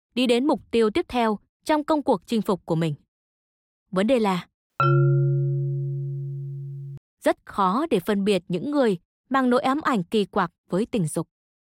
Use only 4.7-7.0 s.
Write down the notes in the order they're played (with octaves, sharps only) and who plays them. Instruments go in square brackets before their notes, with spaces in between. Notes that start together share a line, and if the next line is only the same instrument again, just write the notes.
[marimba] C#3 F4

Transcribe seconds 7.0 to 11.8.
rất khó để phân biệt những người mang nỗi ám ảnh kỳ quặc với tình dục.